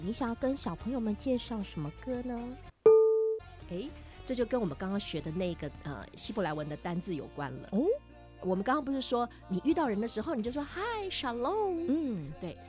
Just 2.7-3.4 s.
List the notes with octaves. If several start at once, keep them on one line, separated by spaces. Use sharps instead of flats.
A4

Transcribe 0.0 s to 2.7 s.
你想要跟小朋友们介绍什么歌呢？